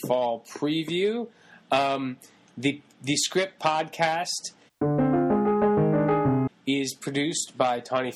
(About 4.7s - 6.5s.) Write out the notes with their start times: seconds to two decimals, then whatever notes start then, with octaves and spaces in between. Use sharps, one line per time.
4.81 D3
4.98 C4
5.13 F4
5.30 G#3
5.45 G#4
5.62 G#3
5.77 D#3
5.93 D4
6.08 G#4
6.25 C3